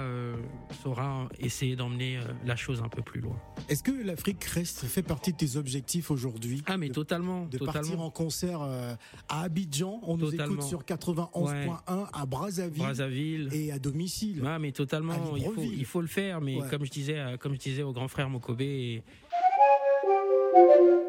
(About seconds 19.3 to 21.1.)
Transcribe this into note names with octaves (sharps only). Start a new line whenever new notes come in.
F5
F#5
G5
C#5 G#5
C#5
G4 G5
C5
F4 F#5
D5
F4
C#5